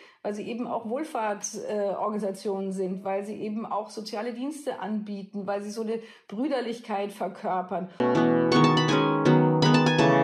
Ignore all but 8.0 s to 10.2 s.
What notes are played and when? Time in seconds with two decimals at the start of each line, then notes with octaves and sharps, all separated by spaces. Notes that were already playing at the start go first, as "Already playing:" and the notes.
Already playing: B2 A3 C#4
8.15 E3 B3
8.52 D#3 G#3 B3 C#6
8.64 A5
8.77 B5
8.88 D#3 G#3 C#4 G#5
9.25 D#3 F#3 B3
9.62 D#3 G#3 B3 B5
9.74 A5
9.86 G#5
9.98 C#3 E3 A3 A5